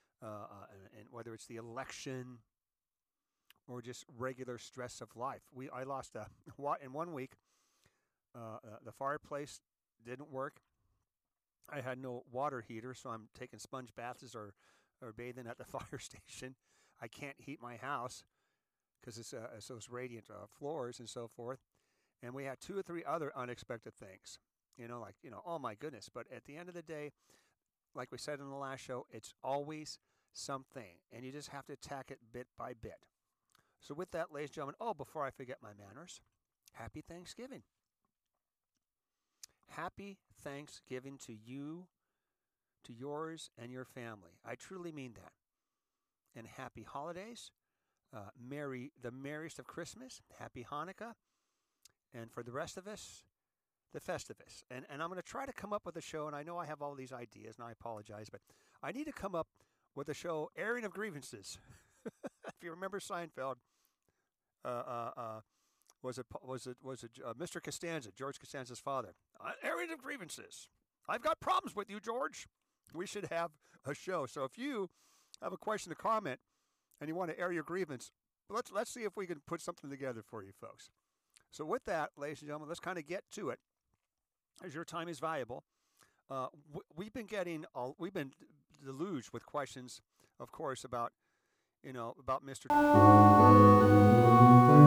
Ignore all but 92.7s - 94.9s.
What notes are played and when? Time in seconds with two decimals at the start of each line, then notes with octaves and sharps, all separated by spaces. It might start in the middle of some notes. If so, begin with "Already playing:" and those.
Already playing: D4
92.93 G#2 F#4
93.37 G#2 B3
93.80 G#2 F#5
94.10 A#2
94.24 F#4
94.39 B2
94.67 D3 B4